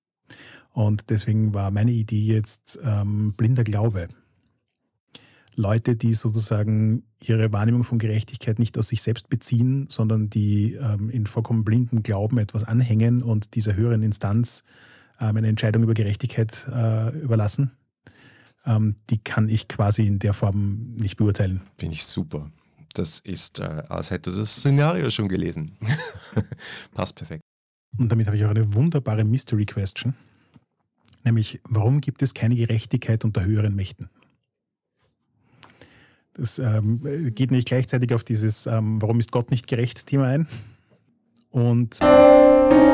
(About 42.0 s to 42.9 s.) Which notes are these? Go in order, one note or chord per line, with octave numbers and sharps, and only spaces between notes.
C4 D4
C#4 D#4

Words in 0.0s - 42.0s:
Und deswegen war meine Idee jetzt ähm, blinder Glaube. Leute, die sozusagen ihre Wahrnehmung von Gerechtigkeit nicht aus sich selbst beziehen, sondern die ähm, in vollkommen blinden Glauben etwas anhängen und dieser höheren Instanz ähm, eine Entscheidung über Gerechtigkeit äh, überlassen, ähm, die kann ich quasi in der Form nicht beurteilen. Finde ich super. Das ist, äh, als hätte das Szenario schon gelesen. Passt perfekt. Und damit habe ich auch eine wunderbare Mystery Question. Nämlich, warum gibt es keine Gerechtigkeit unter höheren Mächten? Das ähm, geht nicht gleichzeitig auf dieses ähm, Warum ist Gott nicht gerecht Thema ein. Und